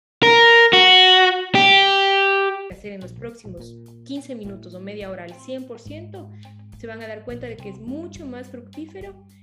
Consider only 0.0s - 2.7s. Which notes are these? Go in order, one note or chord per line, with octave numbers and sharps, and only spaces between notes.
A#4
F#4
G4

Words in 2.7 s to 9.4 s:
hacer en los próximos 15 minutos o media hora al 100%, se van a dar cuenta de que es mucho más fructífero